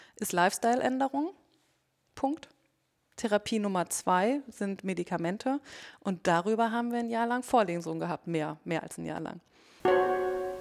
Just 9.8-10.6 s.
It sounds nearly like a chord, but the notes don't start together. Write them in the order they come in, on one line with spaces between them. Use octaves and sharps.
F#4 C#5 C5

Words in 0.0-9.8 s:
ist Lifestyle-Änderung, Punkt. Therapie Nummer zwei sind Medikamente und darüber haben wir ein Jahr lang Vorlesungen gehabt, mehr, mehr als ein Jahr lang.